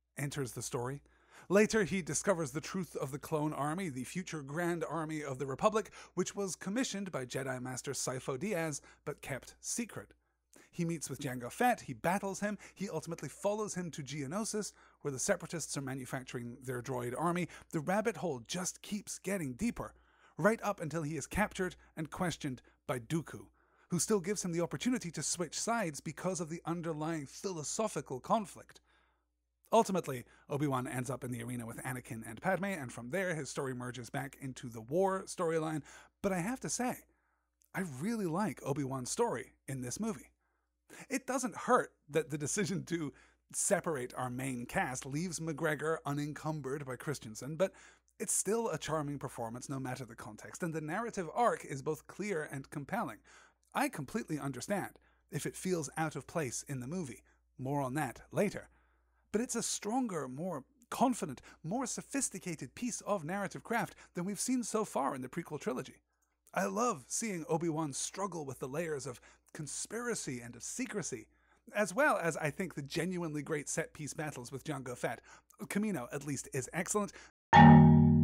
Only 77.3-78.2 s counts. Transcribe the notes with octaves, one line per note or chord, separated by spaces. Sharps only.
F#2 D#3 G3 A#3 G#5